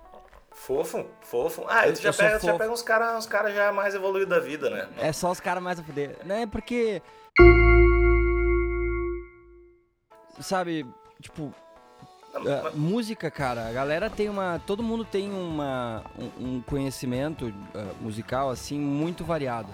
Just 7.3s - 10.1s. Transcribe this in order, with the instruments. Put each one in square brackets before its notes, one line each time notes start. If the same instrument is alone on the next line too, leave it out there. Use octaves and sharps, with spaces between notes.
[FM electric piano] A1 F4 C#6 F6 C7 C#7